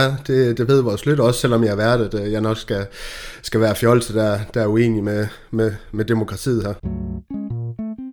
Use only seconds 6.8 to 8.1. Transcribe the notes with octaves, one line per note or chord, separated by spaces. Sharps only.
C#2 G2 F#3 A3
G#3 C#4
A#2
A3
C4